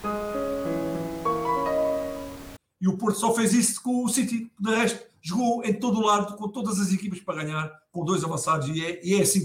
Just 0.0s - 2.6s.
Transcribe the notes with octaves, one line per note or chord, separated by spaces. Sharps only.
G#3 D#6
C#4
E3
E3
A#3 C#6
B5
C#4
D#5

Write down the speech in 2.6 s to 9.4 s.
e o Porto só fez isso com o City, de resto jogou em todo o lado, com todas as equipas para ganhar, com dois avançados, e é, e é assim